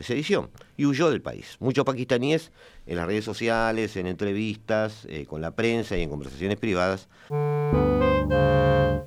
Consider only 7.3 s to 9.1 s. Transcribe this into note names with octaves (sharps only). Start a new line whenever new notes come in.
D3
D2 G2 B3
C5
C#3 C5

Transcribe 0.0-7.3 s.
sedición, y huyó del país. Muchos pakistaníes en las redes sociales, en entrevistas, con la prensa y en conversaciones privadas,